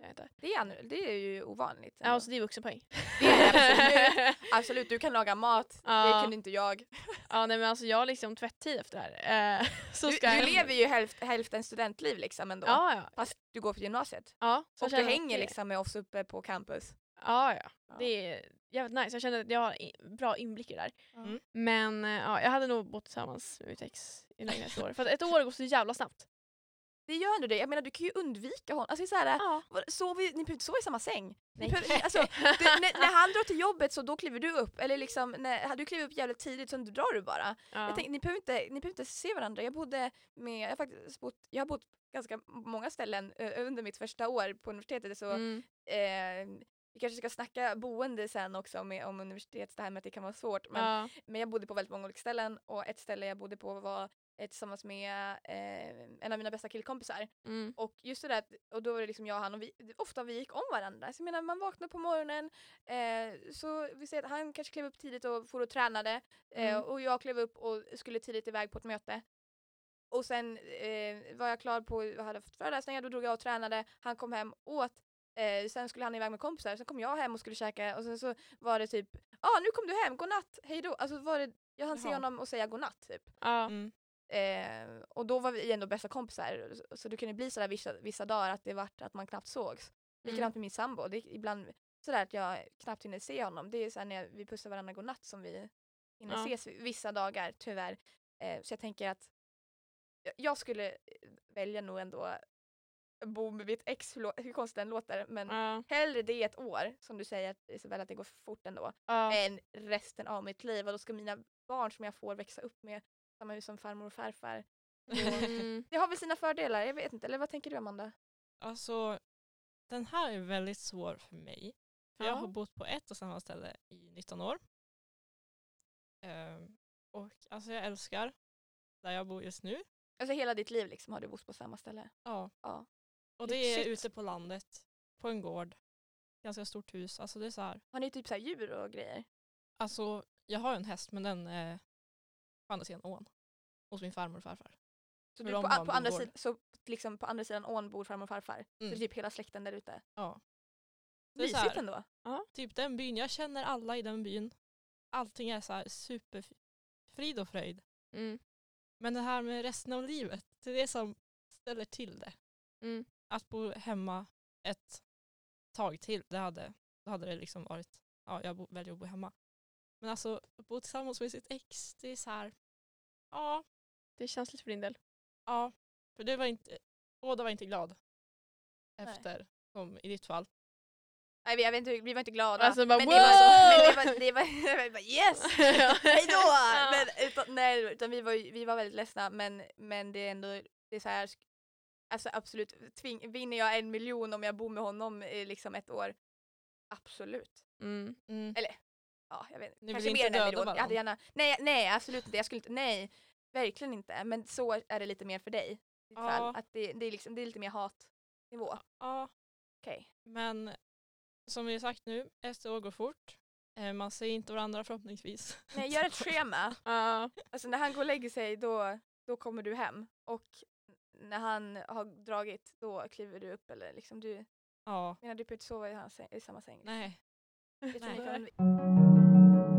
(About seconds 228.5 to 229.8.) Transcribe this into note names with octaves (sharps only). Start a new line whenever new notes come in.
F#3
C#4
D#3
A3
F#3
C#4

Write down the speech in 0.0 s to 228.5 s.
vet inte. Det är, det är ju ovanligt. Ja, ändå. alltså det är vuxenpoäng. Det är det absolut. Du kan laga mat. Det Ja. kunde inte jag. ja, nej, men alltså jag har liksom tvätttid efter det här. Eh, så Du, du lever ju hälft, hälften studentliv liksom ändå. Ja, ja. Fast du går på gymnasiet. ja så Och du hänger det- liksom med oss uppe på campus. Ja, ja. Ja. Det är jävligt nice. Jag känner att jag har bra inblick i det där. Mm. Men eh, ja, jag hade nog bott tillsammans med mitt ex i lägenhet ett år. För att ett år går så jävla snabbt. Det gör ändå det. Jag menar du kan ju undvika honom. Alltså, så här, Ja. sover, ni behöver inte sova i samma säng. Behöver, alltså, du, när, när han drar till jobbet så då kliver du upp. Eller liksom, när du kliver upp jävligt tidigt så drar du bara. Ja. Jag tänk, ni, behöver inte, ni behöver inte se varandra. Jag bodde med, jag har faktiskt bott, jag har bott ganska många ställen under mitt första år på universitetet. Så Mm. eh, vi kanske ska snacka boende sen också med, om universitet, det här med att det kan vara svårt. Men, Ja. men jag bodde på väldigt många olika ställen och ett ställe jag bodde på var tillsammans med eh, en av mina bästa killkompisar. Mm. Och just det där, att- och då var det liksom jag och han och vi, ofta vi gick om varandra. Så jag menar man vaknar på morgonen, eh, så vi säger att han kanske klev upp tidigt och for och tränade eh, Mm. och jag klev upp och skulle tidigt iväg på ett möte. Och sen eh, var jag klar på, jag hade fått föreläsningar, då drog jag och tränade, han kom hem, åt, eh, sen skulle han iväg med kompisar, sen kom jag hem och skulle käka och sen så var det typ, ja ah, nu kom du hem, godnatt, hej då. Alltså var det, jag hann se Jaha. honom och säga godnatt typ. Ja. Mm. Eh, och då var vi ändå bästa kompisar så, det kunde bli sådär vissa, vissa dagar att det vart att man knappt sågs. Likadant med min sambo, det är ibland sådär att jag knappt hinner se honom. Det är såhär när vi pussar varandra godnatt som vi hinner Ja. ses vissa dagar tyvärr. Eh, så jag tänker att jag- skulle eh, välja nog ändå bo med mitt ex, hur konstigt den låter, men Ja. hellre det ett år, som du säger Isabella att det går fort ändå, Ja. än resten av mitt liv och då ska mina barn som jag får växa upp med samma hus som farmor och farfar. Mm. Det har väl sina fördelar, jag vet inte, eller vad tänker du Amanda? Alltså, den här är väldigt svår för mig. För jag Ja. har bott på ett och samma ställe i 19 år. Ehm, och alltså jag älskar där jag bor just nu. Alltså hela ditt liv liksom har du bott på samma ställe. Ja. Ja. Och det är Shit. ute på landet, på en gård. Ganska stort hus. Alltså det är så här. Har ni typ så här djur och grejer? Alltså jag har en häst men den är på andra sidan ån. Hos min farmor och farfar. Så, För du, på, på, andra bondgård. sid, så liksom på andra sidan ån bor farmor och farfar? Så Mm. det är typ hela släkten där ute? Ja. Det är så Mysigt här- ändå. Typ den byn, jag känner alla i den byn. Allting är så här super frid och fröjd. Mm. Men det här med resten av livet, det är det som ställer till det. Mm. Att bo hemma ett tag till, det hade, då hade det liksom varit, ja jag bo, väljer att bo hemma. Men alltså att bo tillsammans med sitt ex, det är så här, ja, Det är känsligt för din del. ja. För det var inte, båda var inte glad. Nej. Efter, som i ditt fall. Nej, vi, jag vet inte, vi var inte glada. Alltså, bara, men, det var så, men wow! det var, det var, det var yes! Hejdå! Men, utan, nej, utan vi var, vi var väldigt ledsna men, men det är ändå det är så här, alltså absolut, tving, vinner jag en miljon om jag bor med honom i liksom ett år? Absolut. Mm. Mm. Ja, jag vet vill Kanske inte mer än en miljon. Jag hade gärna, nej, nej absolut inte, jag skulle inte, nej, verkligen inte. Men så är det lite mer för dig. i Ja. fall. Att det, det, är liksom, det är lite mer hatnivå. Ja, Okej. men som vi har sagt nu, ett år går fort. Eh, Man ser inte varandra förhoppningsvis. Nej, gör ett schema. Ja. Alltså när han går och lägger sig då, då kommer du hem. Och när han har dragit då kliver du upp eller liksom du, Ja, menar du behöver inte sova i, hans, i samma säng. liksom. nej.